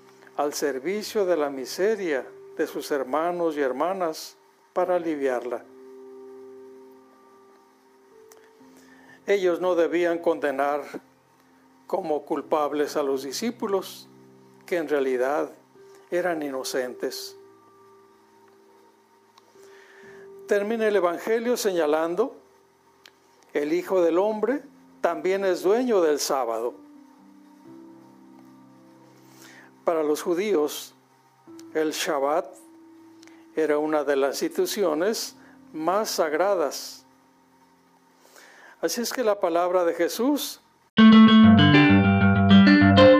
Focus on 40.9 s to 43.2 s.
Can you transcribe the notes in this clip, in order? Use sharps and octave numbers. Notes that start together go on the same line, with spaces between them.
A3
A3
A3
G2
D3
D4 G4
G2
G2
G2
G2
G3
D4
G2
D4 C5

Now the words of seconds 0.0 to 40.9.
al servicio de la miseria de sus hermanos y hermanas para aliviarla. Ellos no debían condenar como culpables a los discípulos, que en realidad eran inocentes. Termina el Evangelio señalando, el Hijo del Hombre también es dueño del sábado. Para los judíos, el Shabbat era una de las instituciones más sagradas. Así es que la palabra de Jesús